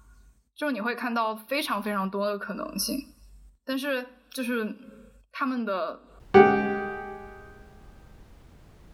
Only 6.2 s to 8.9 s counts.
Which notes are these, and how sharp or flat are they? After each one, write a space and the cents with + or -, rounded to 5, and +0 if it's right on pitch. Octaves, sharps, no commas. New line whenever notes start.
G#3 +5 G4 +0 F#5 +0